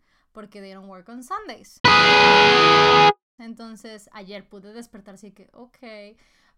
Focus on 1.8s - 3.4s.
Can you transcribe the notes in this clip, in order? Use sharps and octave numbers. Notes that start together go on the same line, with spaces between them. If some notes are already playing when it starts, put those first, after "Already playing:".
G#4 B4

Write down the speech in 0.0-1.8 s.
porque they don't work on Sundays.